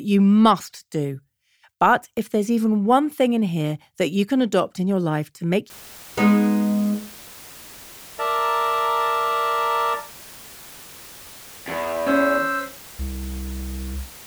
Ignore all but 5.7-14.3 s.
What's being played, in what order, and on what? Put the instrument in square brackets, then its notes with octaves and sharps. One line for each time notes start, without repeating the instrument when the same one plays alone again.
[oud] G#3 B3 D#4
[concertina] A#4 D5 E5 A5 A#5
[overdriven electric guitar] E2
[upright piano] C#4 [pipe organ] C5 E6
[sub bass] C2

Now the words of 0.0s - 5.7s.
you must do. But if there's even one thing in here that you can adopt in your life to make